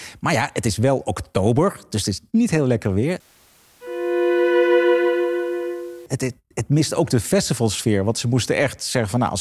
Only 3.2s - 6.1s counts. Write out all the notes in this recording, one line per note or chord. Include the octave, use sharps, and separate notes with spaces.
F4 B4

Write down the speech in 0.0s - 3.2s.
Maar ja, het is wel oktober, dus het is niet heel lekker weer.